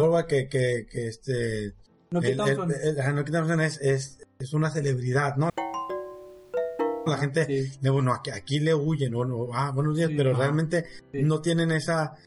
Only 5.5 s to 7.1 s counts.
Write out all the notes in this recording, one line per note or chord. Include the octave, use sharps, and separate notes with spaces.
E4 C#5 F#5 G5 C#6
C6
F#4 D5
B4 E5
D4 E4 A#4 F5 C#6